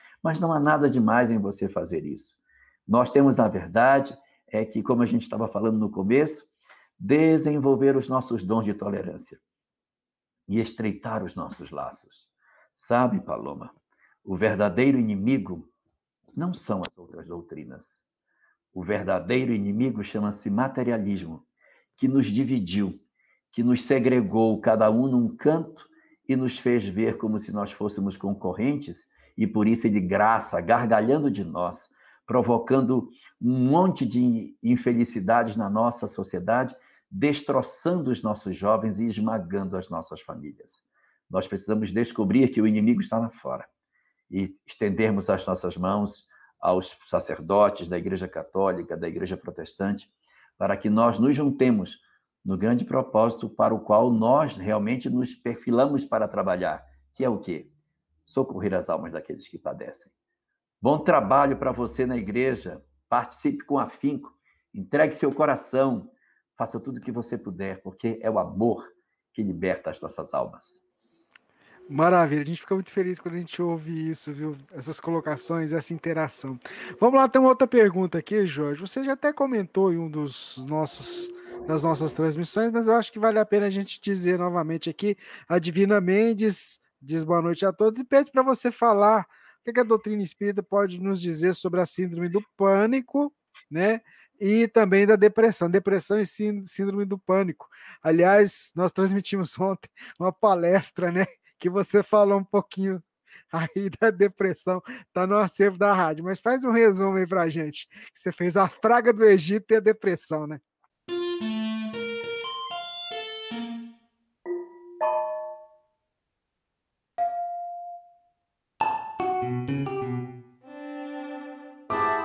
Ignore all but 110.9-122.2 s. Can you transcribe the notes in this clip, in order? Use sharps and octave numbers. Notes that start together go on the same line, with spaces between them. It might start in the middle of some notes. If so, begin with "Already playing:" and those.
F4
A3
A#4
A#4
C6
F5
A4
A#3
F4
D#5 A5 B5 C#6
F5
A5
F#4
B2
C#3
G4
B2
C4 D4
E4 G4 G#4 C5 E5 F#5 A5 D6